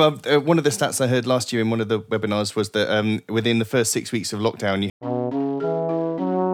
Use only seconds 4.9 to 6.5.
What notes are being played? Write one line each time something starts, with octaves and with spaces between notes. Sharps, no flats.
B2 C#4
C#3 C#4
E3 G#4
E4
F#3 C#4